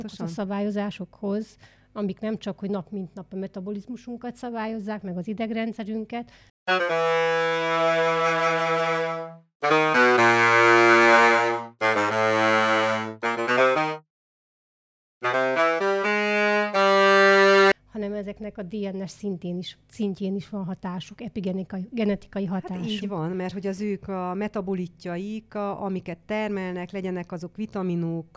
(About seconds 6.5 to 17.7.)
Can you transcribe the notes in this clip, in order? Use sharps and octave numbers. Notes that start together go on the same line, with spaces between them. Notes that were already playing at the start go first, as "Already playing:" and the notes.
F#3
F3
E3
D3
D#3
B2
A#2
A2
G#2
A2
A#2
A#2
B2
C3
D#3
B2
C3
E3
G3
G#3
G3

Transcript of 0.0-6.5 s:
azokhoz a szabályozásokhoz, amik nem csak, hogy nap mint nap a metabolizmusunkat szabályozzák, meg az idegrendszerünket,